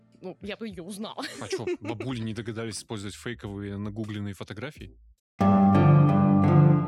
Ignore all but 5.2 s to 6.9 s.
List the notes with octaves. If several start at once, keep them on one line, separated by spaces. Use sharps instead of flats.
G2
D3 F3
G2
D3 F3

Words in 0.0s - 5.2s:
Ну, я бы ее узнала. А что, бабули не догадались использовать фейковые нагугленные фотографии?